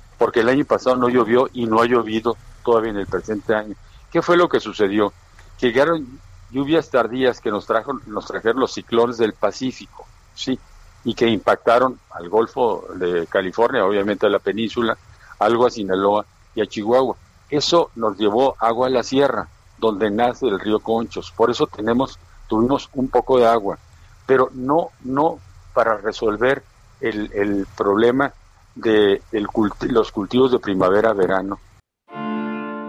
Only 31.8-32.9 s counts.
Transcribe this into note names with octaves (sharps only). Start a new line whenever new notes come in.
D3 A3 D4 F4 A4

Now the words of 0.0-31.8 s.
porque el año pasado no llovió y no ha llovido todavía en el presente año. ¿Qué fue lo que sucedió? Llegaron lluvias tardías que nos, trajo, nos trajeron los ciclones del Pacífico sí, y que impactaron al Golfo de California, obviamente a la península, algo a Sinaloa y a Chihuahua. Eso nos llevó agua a la sierra, donde nace el río Conchos. Por eso tenemos, tuvimos un poco de agua, pero no, no para resolver el, el problema de los cultivos de primavera-verano